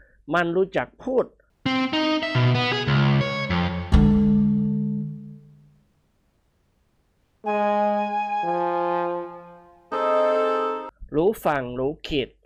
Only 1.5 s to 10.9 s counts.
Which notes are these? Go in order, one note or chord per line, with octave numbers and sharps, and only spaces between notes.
C4
D#4
E5
B2
B3
G#4
C#2
C#5
F2
D3 G#3
G#3 G#5
F3
C4 D#4 G#4 A4